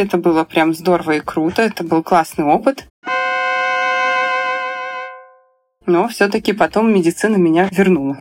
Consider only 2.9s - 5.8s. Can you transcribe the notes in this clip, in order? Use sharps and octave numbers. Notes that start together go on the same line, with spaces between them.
C5 F#5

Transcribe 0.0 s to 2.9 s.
Это было прям здорово и круто. Это был классный опыт.